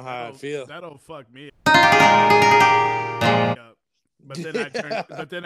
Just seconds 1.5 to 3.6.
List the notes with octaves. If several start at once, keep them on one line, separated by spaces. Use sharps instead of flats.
D#4
F4
G4
G#4
A#2 G#3 A#4
G#4
A#4
G#4
G4
A#2 F3 G#3